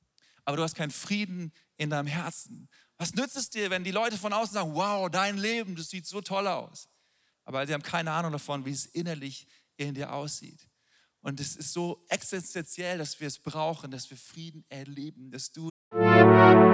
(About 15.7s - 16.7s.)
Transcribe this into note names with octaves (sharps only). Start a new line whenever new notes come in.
A2 F#3 A3 F4 A4
F#4 A#4